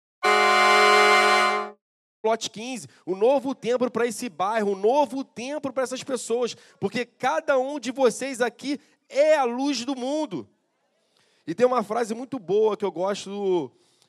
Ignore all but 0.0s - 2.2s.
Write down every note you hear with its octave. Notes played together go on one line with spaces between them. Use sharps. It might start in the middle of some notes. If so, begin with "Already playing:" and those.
G#3 F#4 G#4 D5 F5 C6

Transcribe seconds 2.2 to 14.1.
lote 15, um novo templo para esse bairro, um novo templo para essas pessoas, porque cada um de vocês aqui é a luz do mundo. E tem uma frase muito boa que eu gosto do